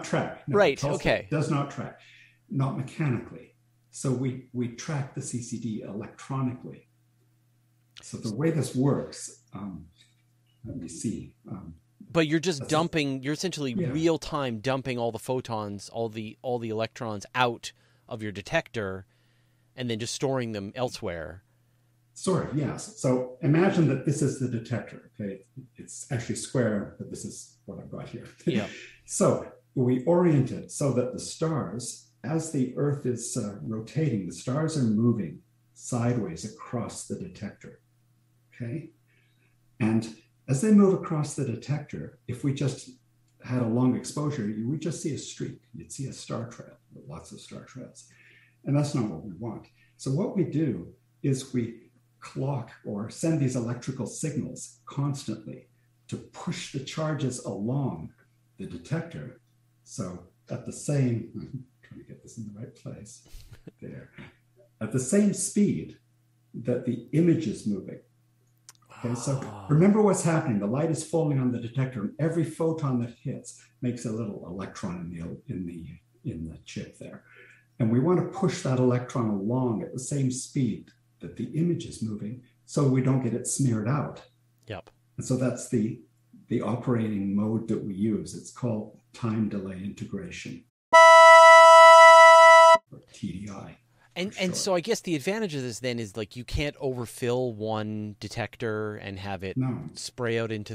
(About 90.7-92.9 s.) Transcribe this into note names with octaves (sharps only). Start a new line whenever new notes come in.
E5 B5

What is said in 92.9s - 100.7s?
or TDI. And For and so I guess the advantage of this then is like you can't overfill one detector and have it No. spray out into